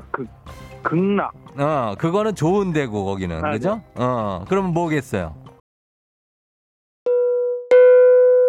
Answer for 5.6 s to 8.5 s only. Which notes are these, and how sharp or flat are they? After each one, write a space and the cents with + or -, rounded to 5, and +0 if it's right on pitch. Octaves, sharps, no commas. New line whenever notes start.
B4 -15
B4 +20